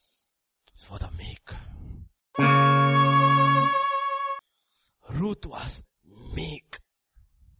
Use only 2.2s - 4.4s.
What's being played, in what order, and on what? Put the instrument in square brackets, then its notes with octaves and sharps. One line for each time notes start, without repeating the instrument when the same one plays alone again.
[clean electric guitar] C#3 A#3 [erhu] C#5